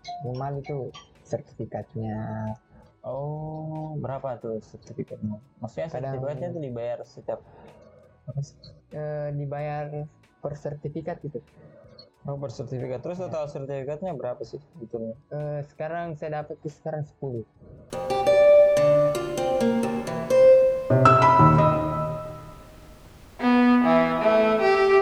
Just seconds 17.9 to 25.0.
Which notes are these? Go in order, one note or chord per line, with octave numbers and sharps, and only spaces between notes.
F2
G4
D5
D3
F4
C4
A#3
D#2
E3
C5
C3
E6
B5
D#2
D#5
B3
E3
A3
G4